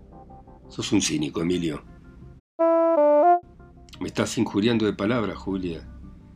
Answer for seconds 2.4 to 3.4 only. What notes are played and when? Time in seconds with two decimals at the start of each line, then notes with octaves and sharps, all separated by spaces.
2.60 E4
2.97 D4
3.23 F4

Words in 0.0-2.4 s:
Sos un cínico, Emilio.